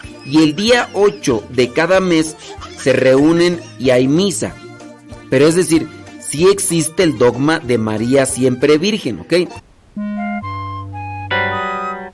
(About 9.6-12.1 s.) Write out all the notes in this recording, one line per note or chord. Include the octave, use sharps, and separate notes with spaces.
G#3
F5
G2 C6
G#5
F#3 G3 B4 C5
D#6